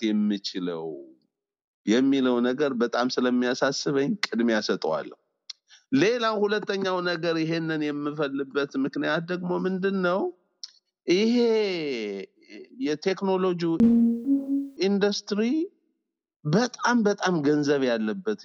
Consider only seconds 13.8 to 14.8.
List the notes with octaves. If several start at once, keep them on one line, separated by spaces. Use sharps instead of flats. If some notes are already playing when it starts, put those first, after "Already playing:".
Already playing: A#3
C#4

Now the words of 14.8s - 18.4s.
ኢንዱስትሪ በጣም በጣም ገንዘብ ያለበት